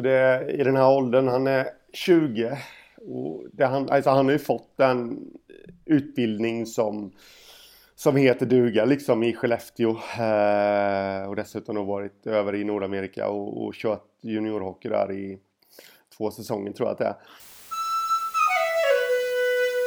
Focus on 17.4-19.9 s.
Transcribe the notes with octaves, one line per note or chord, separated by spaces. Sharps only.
E6
E6
D#6
F#5
E5
E5
C#5
B4
B4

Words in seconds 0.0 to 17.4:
Och det är, i den här åldern, han är 20. Och det, han, alltså han har ju fått en utbildning som, som heter duga liksom i Skellefteå. Eh, och dessutom har varit över i Nordamerika och, och kört juniorhockey där i två säsonger tror jag att det